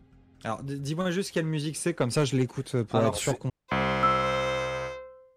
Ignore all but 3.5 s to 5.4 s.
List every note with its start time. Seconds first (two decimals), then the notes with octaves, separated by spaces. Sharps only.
3.71 C2 C5
4.03 E6